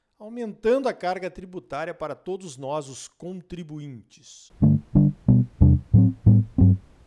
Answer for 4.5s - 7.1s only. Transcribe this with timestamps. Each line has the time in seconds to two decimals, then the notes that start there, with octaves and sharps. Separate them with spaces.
4.62 G2 D3 A3
4.95 D3 G3 D4
5.28 B2 G3 B3
5.61 E2 C3 G3 D4
5.94 A2 F#3 C4
6.26 A2 G3 B3
6.58 G2 F#3 C4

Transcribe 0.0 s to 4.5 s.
aumentando a carga tributária para todos nós, os contribuintes.